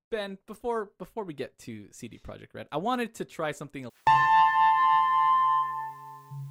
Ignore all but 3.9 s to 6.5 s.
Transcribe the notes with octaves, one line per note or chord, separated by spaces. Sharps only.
C#3 A5 C6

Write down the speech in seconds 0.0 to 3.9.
Ben, before before we get to CD Projekt Red, I wanted to try something a